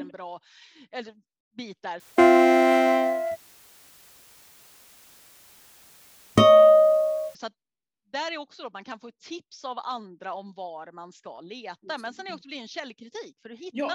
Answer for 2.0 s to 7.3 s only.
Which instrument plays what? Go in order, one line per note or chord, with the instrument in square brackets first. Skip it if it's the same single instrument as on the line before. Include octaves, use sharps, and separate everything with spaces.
[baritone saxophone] C4 [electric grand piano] F4 [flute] E5
[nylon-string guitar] C#5 D#5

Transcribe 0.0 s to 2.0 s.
en bra eller, bit där.